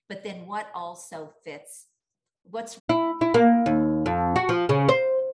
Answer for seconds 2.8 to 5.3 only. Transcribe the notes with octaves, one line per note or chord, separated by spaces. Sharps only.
E4
E4
A#3
D#2
F2
F#4
F3
C#3
C5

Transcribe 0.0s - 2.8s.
But then what also fits what's